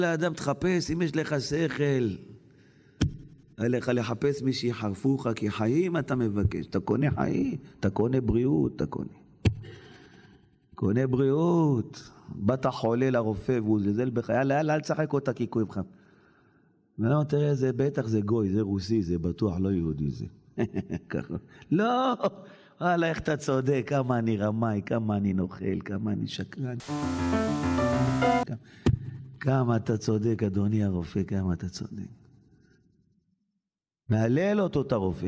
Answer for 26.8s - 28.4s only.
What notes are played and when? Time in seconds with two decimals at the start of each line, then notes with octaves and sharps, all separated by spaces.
26.88 D3
27.02 F2
27.18 F2
27.33 A3
27.47 D3
27.63 F2
27.78 B2 D5
27.92 C2
28.07 C2
28.22 B3 F5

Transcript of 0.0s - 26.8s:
האדם תחפש, אם יש לך שכל, עליך לחפש מי שיחרפוך, כי חיים אתה מבקש. אתה קונה חיים, אתה קונה בריאות, אתה קונה. קונה בריאות. באת חולה לרופא והוא זלזל בך, יאללה, יאללה, אל תשחק אותה כי כואב לך. ואומר, תראה, זה בטח זה גוי, זה רוסי, זה בטוח לא יהודי זה. ככה. לא, וואלה, איך אתה צודק, כמה אני רמאי, כמה אני נוכל, כמה אני שקרן,